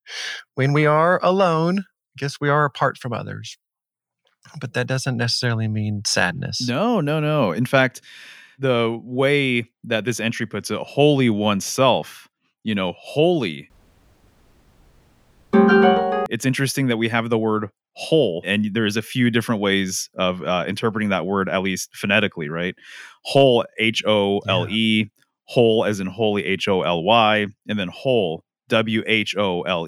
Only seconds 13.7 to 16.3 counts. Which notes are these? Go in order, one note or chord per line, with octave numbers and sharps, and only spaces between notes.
F2 G3 A3 C4 G4 C#5
G4 G5 F6 G6
A#4 C#5 F#5
A#4
G#4